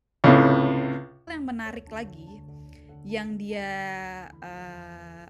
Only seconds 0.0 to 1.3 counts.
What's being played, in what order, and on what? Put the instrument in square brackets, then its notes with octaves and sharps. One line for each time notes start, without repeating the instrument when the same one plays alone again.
[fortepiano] C#2 A2 C3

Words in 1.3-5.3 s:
yang menarik lagi yang dia uh,